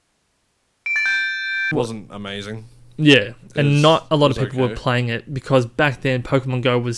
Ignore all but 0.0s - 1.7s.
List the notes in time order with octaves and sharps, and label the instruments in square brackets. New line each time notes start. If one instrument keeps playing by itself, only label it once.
[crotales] D7
A6
G6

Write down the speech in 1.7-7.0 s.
wasn't amazing. Yeah, and not a lot of people were playing it because back then Pokemon Go was